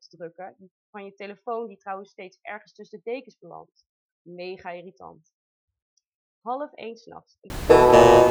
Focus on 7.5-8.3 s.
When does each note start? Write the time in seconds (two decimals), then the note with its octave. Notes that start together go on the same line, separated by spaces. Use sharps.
7.70 B2 E3 A4
7.93 A#2 B4 D#5 G#5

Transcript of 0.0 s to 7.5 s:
te drukken van je telefoon die trouwens steeds ergens tussen de dekens belandt? Mega irritant. Half één s'nachts en